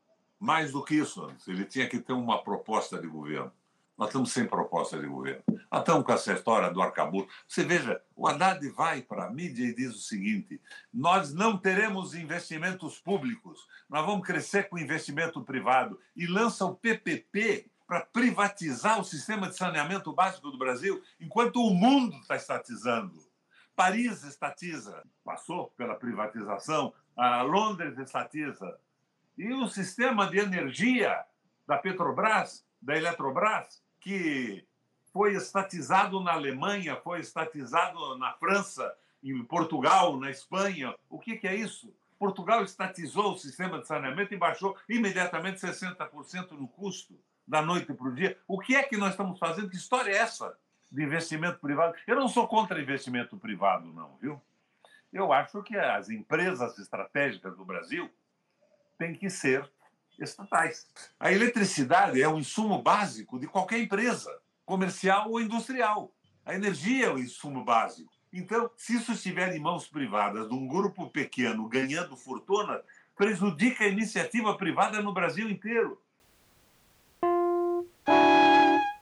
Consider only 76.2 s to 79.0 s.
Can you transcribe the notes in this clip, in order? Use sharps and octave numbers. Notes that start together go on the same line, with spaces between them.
F4
D4 E4 F#4 G#5